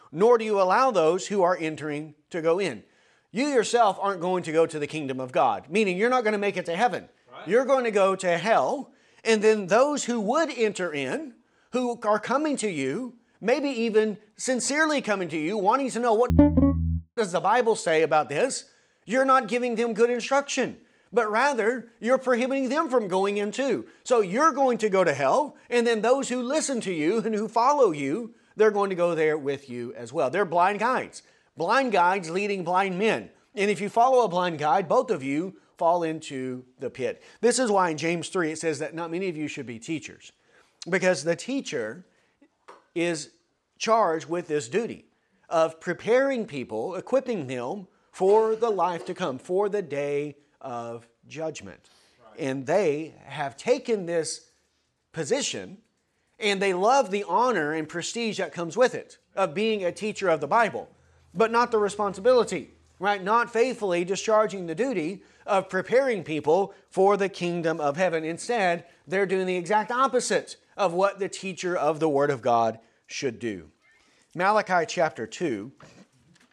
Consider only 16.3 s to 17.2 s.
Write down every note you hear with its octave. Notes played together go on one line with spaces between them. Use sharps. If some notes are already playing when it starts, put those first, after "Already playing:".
Already playing: E2
D4
C4
C#4